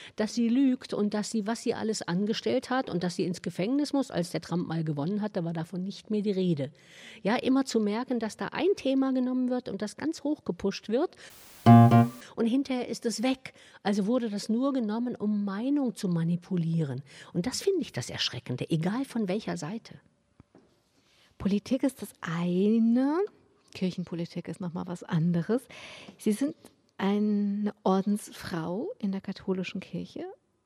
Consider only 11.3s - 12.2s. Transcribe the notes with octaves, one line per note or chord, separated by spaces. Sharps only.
A#2
A#2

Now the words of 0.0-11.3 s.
dass sie lügt und dass sie, was sie alles angestellt hat und dass sie ins Gefängnis muss, als der Trump mal gewonnen hat, da war davon nicht mehr die Rede. Ja, immer zu merken, dass da ein Thema genommen wird und das ganz hochgepusht wird